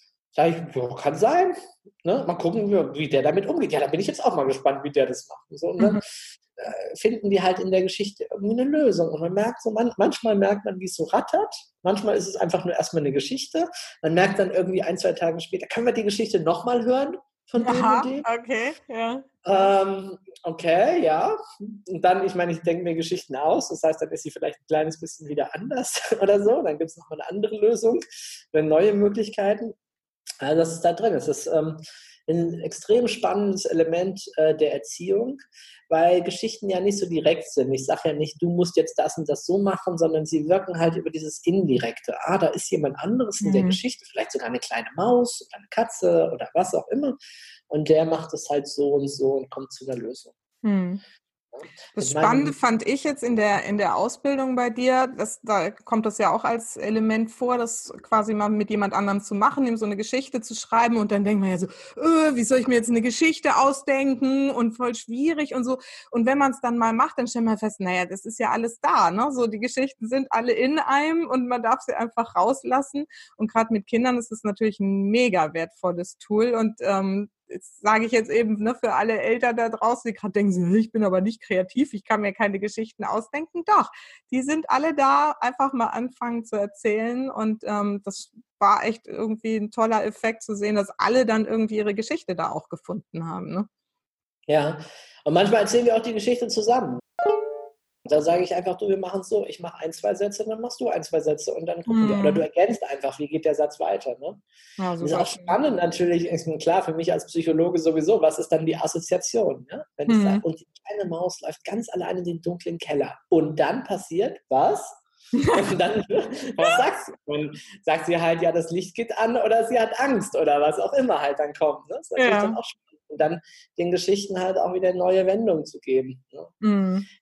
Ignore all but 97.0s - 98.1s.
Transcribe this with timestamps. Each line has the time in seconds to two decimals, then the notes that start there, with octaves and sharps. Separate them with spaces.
97.19 F5
97.22 D5
97.26 G#4
97.29 A4